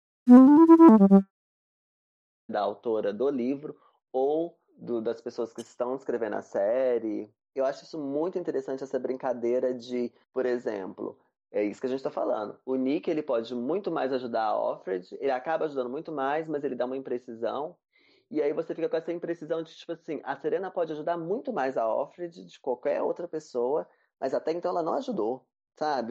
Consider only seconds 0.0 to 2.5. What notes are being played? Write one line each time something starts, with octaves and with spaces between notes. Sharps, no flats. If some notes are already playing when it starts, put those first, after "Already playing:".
B3
C4
D4
E4
E4
E4
A3
G3
G3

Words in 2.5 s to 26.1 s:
Da autora do livro, ou do- das pessoas que estão escrevendo a série. Eu acho isso muito interessante, essa brincadeira de, por exemplo, é isso que a gente tá falando. O Nick, ele pode muito mais ajudar a Offred, ele acaba ajudando muito mais, mas ele dá uma imprecisão. E aí você fica com essa imprecisão de, tipo assim, a Serena pode ajudar muito mais a Offred de qualquer outra pessoa, mas até então ela não ajudou. Sabe?